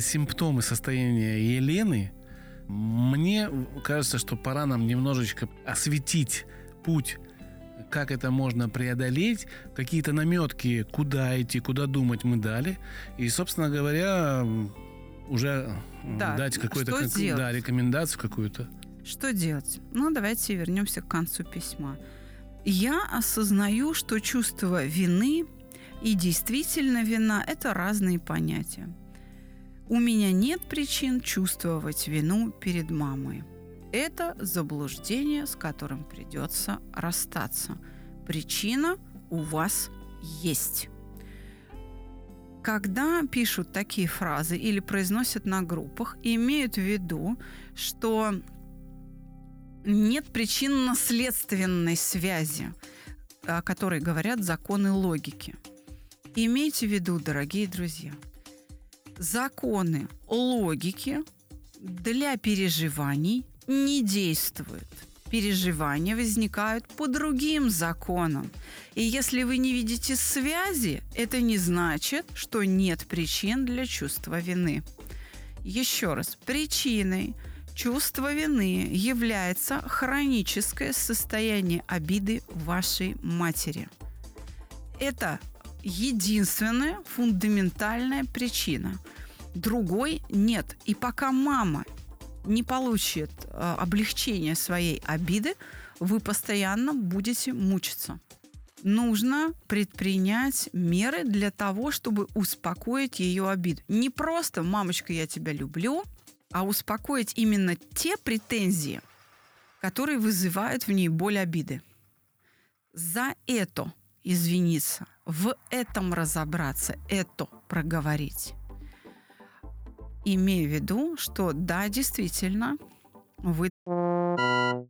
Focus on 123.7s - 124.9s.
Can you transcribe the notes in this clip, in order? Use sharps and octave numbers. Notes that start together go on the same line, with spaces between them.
F3
B2 B5 F6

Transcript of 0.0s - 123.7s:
симптомы состояния Елены. Мне кажется, что пора нам немножечко осветить путь как это можно преодолеть, какие-то наметки, куда идти, куда думать мы дали. И, собственно говоря, уже да. дать какую-то как, да, рекомендацию какую-то. Что делать? Ну, давайте вернемся к концу письма. Я осознаю, что чувство вины и действительно вина– это разные понятия. У меня нет причин чувствовать вину перед мамой– это заблуждение, с которым придется расстаться. Причина у вас есть. Когда пишут такие фразы или произносят на группах, имеют в виду, что нет причинно-следственной связи, о которой говорят законы логики. Имейте в виду, дорогие друзья, законы логики для переживаний не действует. Переживания возникают по другим законам. И если вы не видите связи, это не значит, что нет причин для чувства вины. Еще раз, причиной чувства вины является хроническое состояние обиды вашей матери. Это единственная фундаментальная причина. Другой нет. И пока мама не получит э, облегчения своей обиды, вы постоянно будете мучиться. Нужно предпринять меры для того, чтобы успокоить ее обиду. Не просто «мамочка, я тебя люблю», а успокоить именно те претензии, которые вызывают в ней боль обиды. За это извиниться, в этом разобраться, это проговорить имея в виду, что да, действительно, вы